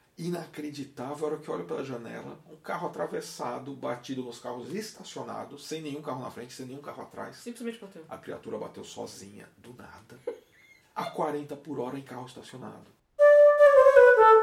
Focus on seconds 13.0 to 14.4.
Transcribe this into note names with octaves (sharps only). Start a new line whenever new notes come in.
D5
D5
C#5
C5
C#5
B4
A4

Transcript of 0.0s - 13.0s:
inacreditável. A hora que eu olho pela janela, um carro atravessado, batido nos carros estacionados, sem nenhum carro na frente, sem nenhum carro atrás. Simplesmente bateu. A criatura bateu sozinha, do nada, a 40 por hora em carro estacionado.